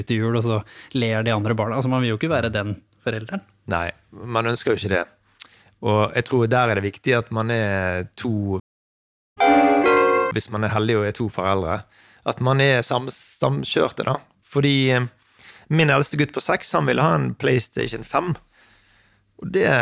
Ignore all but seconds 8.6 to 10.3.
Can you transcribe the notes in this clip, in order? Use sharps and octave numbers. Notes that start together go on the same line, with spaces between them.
C#4 D4 G#4 B4 F5 G5
F#4 A#4 C5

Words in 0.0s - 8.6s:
ut i jul', og så ler de andre barna. Altså Man vil jo ikke være den forelderen. Nei, man ønsker jo ikke det. Og jeg tror der er det viktig at man er to,